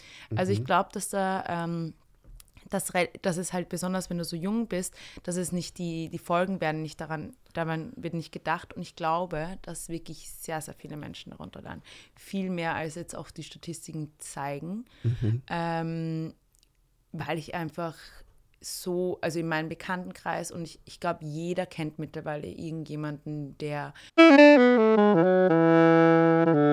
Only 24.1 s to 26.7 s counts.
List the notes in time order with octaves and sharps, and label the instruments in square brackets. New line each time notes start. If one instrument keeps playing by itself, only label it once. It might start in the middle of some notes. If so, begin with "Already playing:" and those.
[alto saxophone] E4
C#4
D4
B3
A3
G#3
E3
F#3
E3
E3
D3